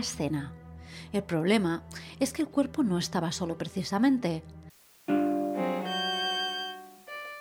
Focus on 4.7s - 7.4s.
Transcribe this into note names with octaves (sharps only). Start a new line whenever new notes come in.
G3 D4 F4
F#3 C4 G#4
F#4 G6
D5